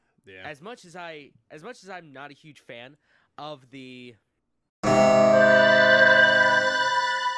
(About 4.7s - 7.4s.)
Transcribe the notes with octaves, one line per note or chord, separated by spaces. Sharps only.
G#2 C3
C5 B5 F#6 A6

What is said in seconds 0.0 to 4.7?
Yeah. as much as I as much as I'm not a huge fan of the